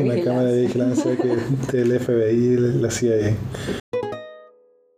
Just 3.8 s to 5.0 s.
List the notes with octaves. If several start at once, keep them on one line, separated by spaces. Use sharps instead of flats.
B4
G#4
D#5